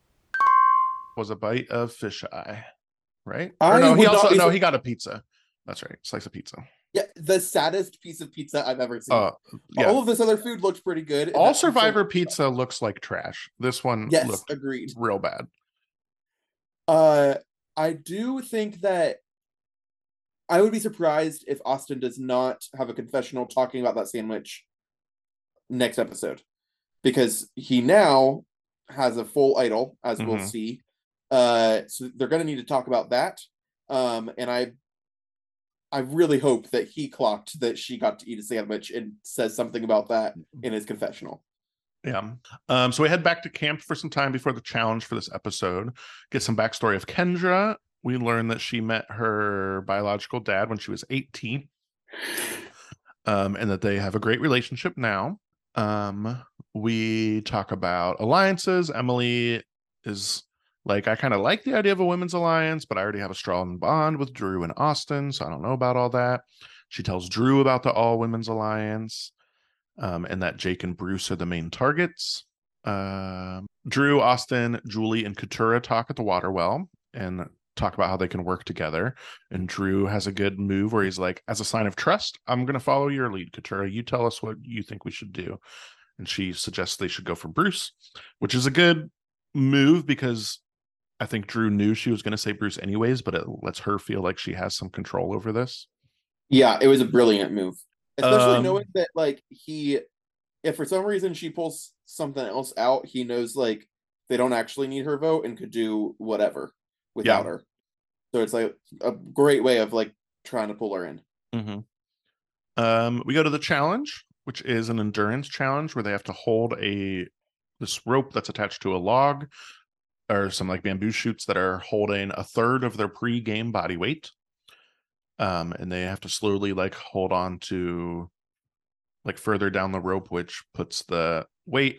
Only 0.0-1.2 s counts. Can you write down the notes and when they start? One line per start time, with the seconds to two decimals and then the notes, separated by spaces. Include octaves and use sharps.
0.34 G6
0.40 C#6
0.47 C6